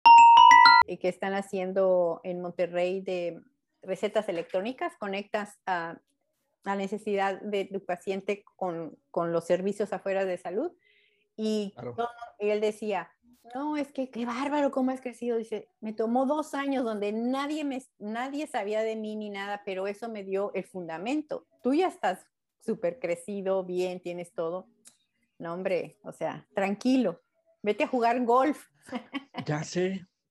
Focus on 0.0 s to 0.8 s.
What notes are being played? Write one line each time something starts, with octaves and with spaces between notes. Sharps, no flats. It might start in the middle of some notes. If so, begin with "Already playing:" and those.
A#5
E7
B5
B6
F6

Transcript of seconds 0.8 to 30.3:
eh, que están haciendo en Monterrey de recetas electrónicas, conectas a la necesidad de tu paciente con, con los servicios afuera de salud. Y, y él decía, no, es que qué bárbaro cómo has crecido. Dice, me tomó dos años donde nadie, me, nadie sabía de mí ni nada, pero eso me dio el fundamento. Tú ya estás súper crecido, bien, tienes todo. No, hombre, o sea, tranquilo, vete a jugar golf. Ya sé.